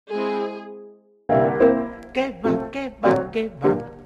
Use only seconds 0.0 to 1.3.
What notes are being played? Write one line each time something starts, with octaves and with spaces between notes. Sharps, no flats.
G#3 C4 E4 G#4